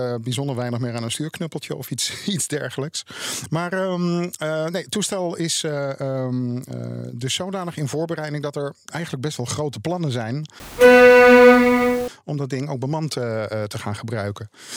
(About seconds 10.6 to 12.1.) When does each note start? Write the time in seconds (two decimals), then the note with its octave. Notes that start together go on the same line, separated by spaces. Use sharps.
10.81 B3 B4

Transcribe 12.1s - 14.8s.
om dat ding ook bemand uh, te gaan gebruiken.